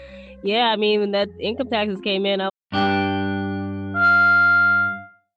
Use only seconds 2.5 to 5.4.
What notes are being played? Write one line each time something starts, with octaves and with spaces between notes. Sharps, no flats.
G2 D4 G4
F5